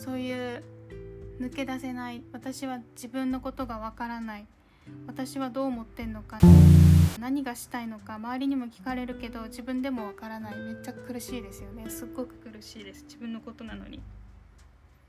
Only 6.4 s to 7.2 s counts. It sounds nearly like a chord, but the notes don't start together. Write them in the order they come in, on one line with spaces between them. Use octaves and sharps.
F3 F2 D3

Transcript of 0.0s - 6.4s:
そういう抜け出せない。私は自分のことがわからない。私はどう思ってんのか。